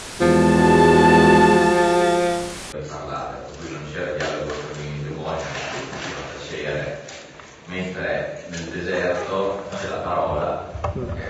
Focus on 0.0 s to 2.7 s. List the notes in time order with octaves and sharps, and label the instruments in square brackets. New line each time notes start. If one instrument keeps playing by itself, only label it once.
[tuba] E2 [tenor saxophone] F3 [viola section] G#3 F#4 A5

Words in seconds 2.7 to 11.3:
di parlare, per cui non c'era dialogo con i demoni, fa tacere mentre nel deserto c'è la parola, che